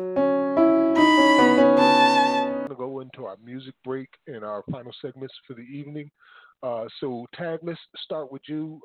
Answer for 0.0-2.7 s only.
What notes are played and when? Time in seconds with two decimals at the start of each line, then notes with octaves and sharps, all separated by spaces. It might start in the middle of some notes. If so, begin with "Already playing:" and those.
Already playing: F#3
0.16 C#4
0.57 E4
0.97 D#4 B5
1.17 C#4
1.38 B3
1.58 C#4
1.78 B3 A5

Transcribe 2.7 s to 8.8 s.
going to go into our music break and our final segments for the evening. Uh, so, Tag, let's start with you.